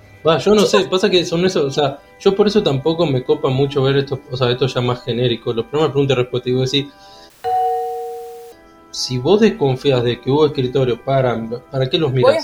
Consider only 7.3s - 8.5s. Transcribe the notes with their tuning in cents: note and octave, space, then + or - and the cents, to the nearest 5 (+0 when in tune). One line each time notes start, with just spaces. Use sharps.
A#4 +0 F#5 +5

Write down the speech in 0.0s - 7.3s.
Va, yo no sé, pasa que son eso, o sea, yo por eso tampoco me copa mucho ver estos, o sea, estos ya más genéricos. Los programas pregunta y respuesta, y vos decís,